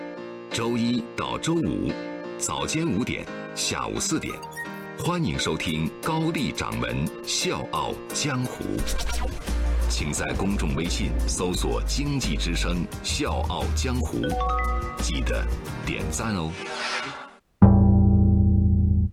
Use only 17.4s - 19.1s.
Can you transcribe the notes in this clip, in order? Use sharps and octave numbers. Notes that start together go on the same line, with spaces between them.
G1 E2 A2 G3